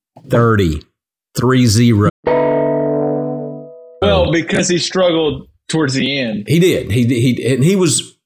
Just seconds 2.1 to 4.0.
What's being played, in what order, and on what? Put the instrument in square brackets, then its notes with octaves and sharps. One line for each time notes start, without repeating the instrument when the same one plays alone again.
[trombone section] D3 B3 [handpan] B4 [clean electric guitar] D#5 E5 A#5